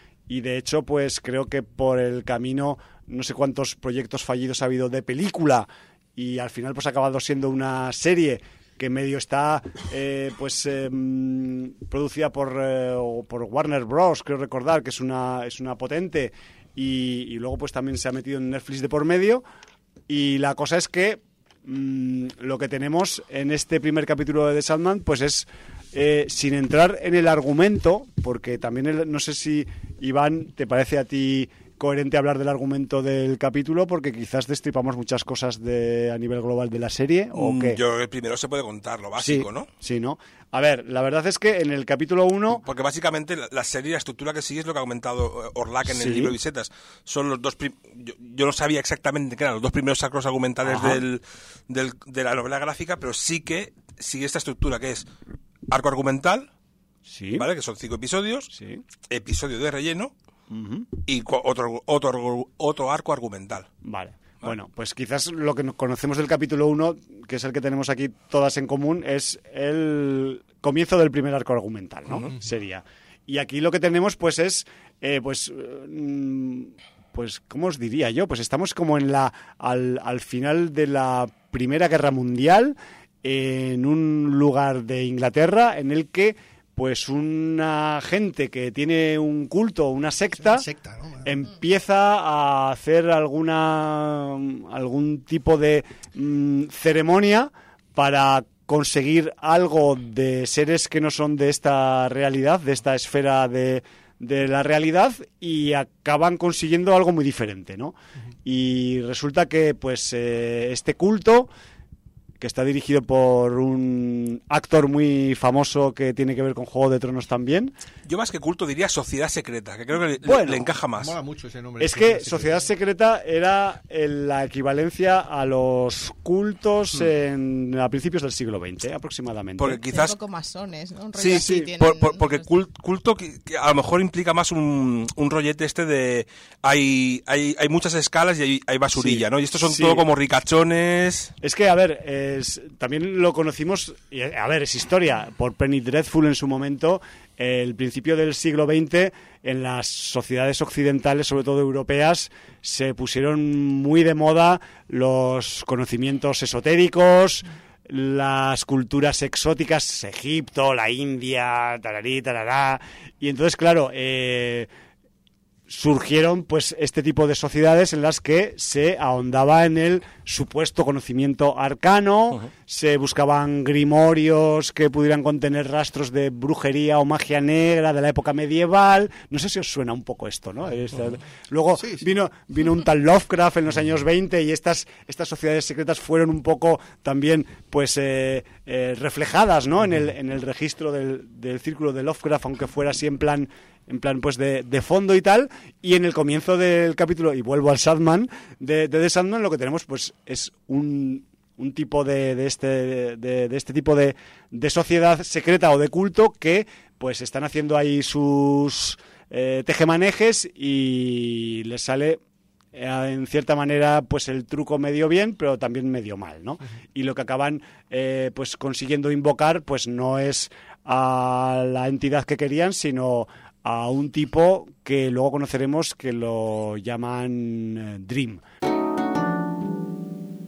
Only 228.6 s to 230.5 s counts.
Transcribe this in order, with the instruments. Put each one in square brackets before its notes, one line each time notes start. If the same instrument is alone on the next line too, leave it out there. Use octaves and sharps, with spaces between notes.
[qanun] F#3 A3 D#4 [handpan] C#4 F#4 A4
[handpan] A3 C#4 D4 [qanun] F#4
[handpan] E3 F3 [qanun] D4
[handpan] E3 G3